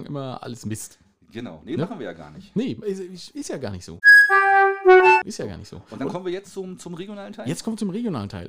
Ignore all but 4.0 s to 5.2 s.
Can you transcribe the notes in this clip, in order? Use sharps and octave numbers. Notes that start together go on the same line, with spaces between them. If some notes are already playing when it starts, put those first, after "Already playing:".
G#6
G4
F#4
A5